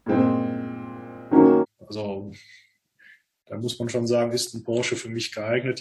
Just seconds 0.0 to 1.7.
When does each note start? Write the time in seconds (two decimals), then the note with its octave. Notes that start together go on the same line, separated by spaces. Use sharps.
0.06 A#2 G#3 C4
1.31 D#3 F#3 A#3 C#4